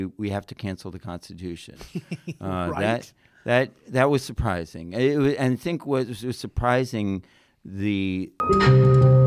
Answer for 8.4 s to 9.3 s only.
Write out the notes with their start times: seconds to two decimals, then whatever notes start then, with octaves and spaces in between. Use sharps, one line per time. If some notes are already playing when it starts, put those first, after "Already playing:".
Already playing: D#6
8.49 G3
8.66 C3
8.83 C3
9.01 C3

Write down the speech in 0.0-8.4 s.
We have to cancel the Constitution. Uh, Right. That that that was surprising. It and I think what was, was surprising the